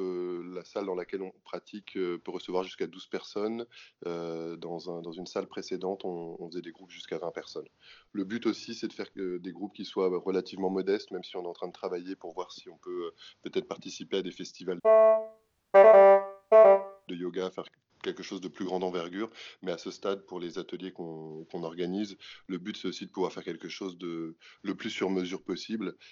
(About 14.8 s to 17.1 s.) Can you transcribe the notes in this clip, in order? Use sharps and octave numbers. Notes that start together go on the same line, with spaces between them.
A3
G3
A3
G3
A3
G3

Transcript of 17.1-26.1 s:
de yoga, faire quelque chose de plus grande envergure. Mais à ce stade, pour les ateliers qu'on organise, le but, c'est aussi de pouvoir faire quelque chose de le plus sur mesure possible.